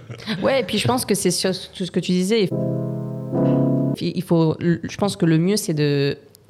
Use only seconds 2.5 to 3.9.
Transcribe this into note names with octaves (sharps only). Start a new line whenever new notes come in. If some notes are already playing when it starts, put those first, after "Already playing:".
Already playing: C3 E3 G#3 C4 E4
C#3 F3 G#3 B3 E4